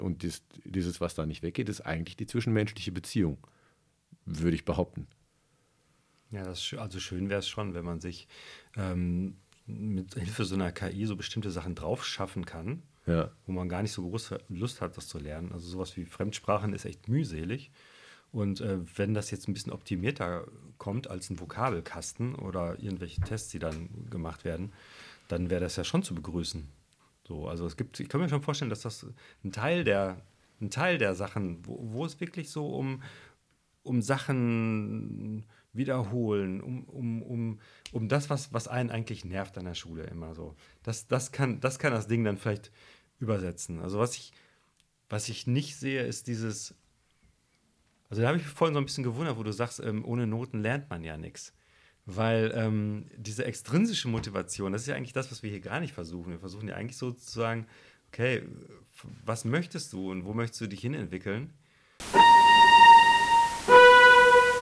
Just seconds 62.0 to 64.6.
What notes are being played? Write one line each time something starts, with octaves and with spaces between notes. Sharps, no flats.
A#5
B4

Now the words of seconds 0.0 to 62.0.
Und dies, dieses, was da nicht weggeht, ist eigentlich die zwischenmenschliche Beziehung, würde ich behaupten. Ja, das, also schön wäre es schon, wenn man sich ähm, mit Hilfe so einer KI so bestimmte Sachen drauf schaffen kann, ja. wo man gar nicht so große Lust hat, das zu lernen. Also sowas wie Fremdsprachen ist echt mühselig. Und äh, wenn das jetzt ein bisschen optimierter kommt als ein Vokabelkasten oder irgendwelche Tests, die dann gemacht werden, dann wäre das ja schon zu begrüßen. So, also es gibt, ich kann mir schon vorstellen, dass das ein Teil der, ein Teil der Sachen, wo, wo es wirklich so um, um Sachen wiederholen, um, um, um, um das, was, was einen eigentlich nervt an der Schule immer so. Das, das, kann, das kann das Ding dann vielleicht übersetzen. Also was ich, was ich nicht sehe, ist dieses, also da habe ich mich vorhin so ein bisschen gewundert, wo du sagst, ähm, ohne Noten lernt man ja nichts. Weil ähm, diese extrinsische Motivation, das ist ja eigentlich das, was wir hier gar nicht versuchen. Wir versuchen ja eigentlich so zu sagen, okay, was möchtest du und wo möchtest du dich hinentwickeln?